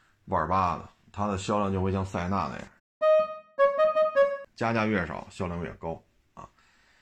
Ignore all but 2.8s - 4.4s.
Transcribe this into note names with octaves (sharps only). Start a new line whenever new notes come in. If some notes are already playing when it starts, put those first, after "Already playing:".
D#5
C#5
D#5
D#5
C#5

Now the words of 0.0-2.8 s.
万八的，它的销量就会像塞纳那样。